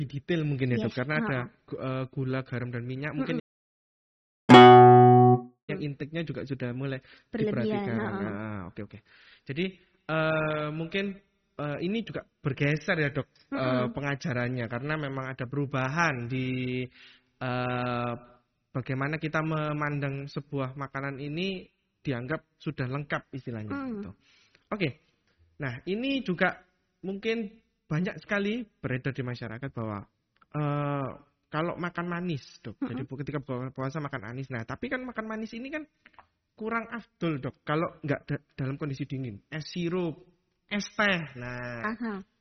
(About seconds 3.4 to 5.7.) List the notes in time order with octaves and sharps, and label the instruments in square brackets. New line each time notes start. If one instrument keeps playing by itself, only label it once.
[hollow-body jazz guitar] B2 F#4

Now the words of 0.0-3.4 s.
detail mungkin ya yes. dok karena ada uh, gula, garam dan minyak mungkin